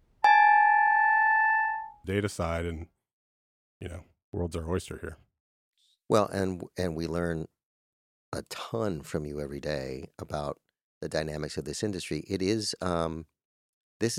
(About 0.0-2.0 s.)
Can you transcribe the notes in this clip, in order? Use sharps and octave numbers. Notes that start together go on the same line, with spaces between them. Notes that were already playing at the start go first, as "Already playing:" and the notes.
G#5 A5